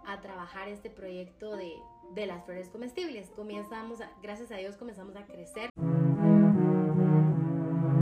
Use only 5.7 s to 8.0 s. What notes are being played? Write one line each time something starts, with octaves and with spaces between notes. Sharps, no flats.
C#3 E3
E3 G#3
D#3 F#3
D#3 F#3
C#3 E3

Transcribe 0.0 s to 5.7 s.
a trabajar este proyecto de, de, las flores comestibles. Comenzamos, a, gracias a Dios, comenzamos a crecer